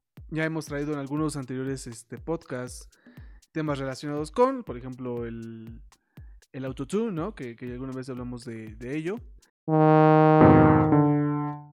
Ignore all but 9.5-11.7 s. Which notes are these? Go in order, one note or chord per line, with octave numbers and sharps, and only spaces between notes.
D#3
F2 G#2 B2
D3